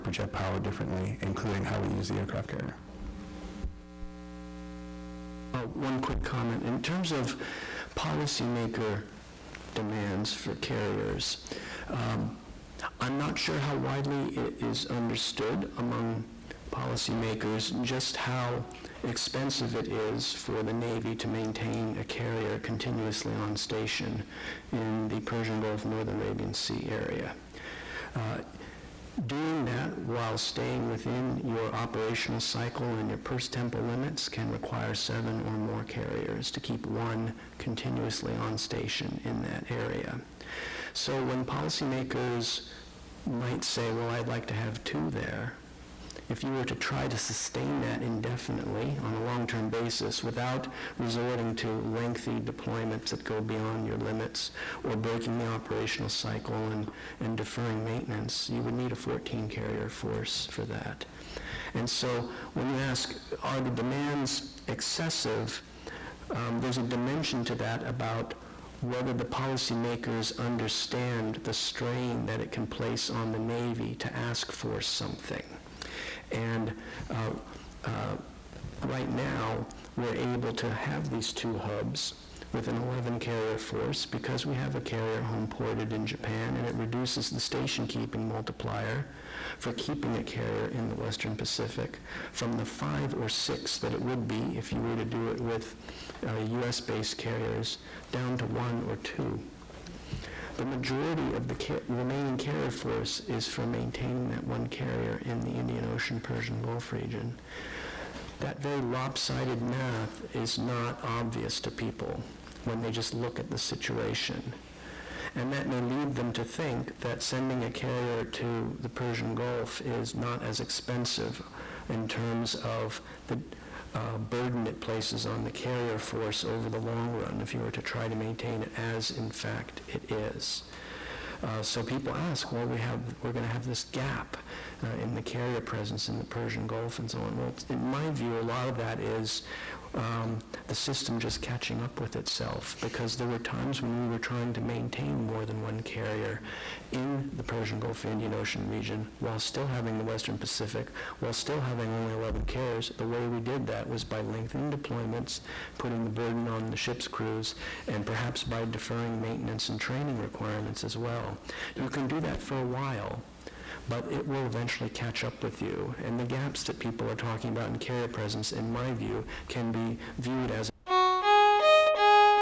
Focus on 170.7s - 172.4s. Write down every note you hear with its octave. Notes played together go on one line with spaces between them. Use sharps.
F#4
G#4
D#5
G#4